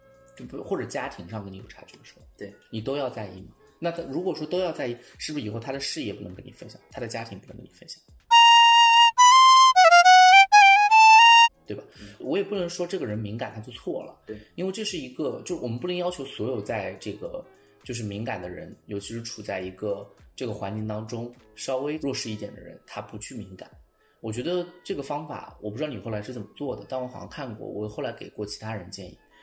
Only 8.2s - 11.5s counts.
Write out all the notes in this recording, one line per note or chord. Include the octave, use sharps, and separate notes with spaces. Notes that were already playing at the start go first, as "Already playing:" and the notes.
A#5
B5
C6
F#5
E5
F5
F#5
G5
G#5
G5
G#5
A5
A#5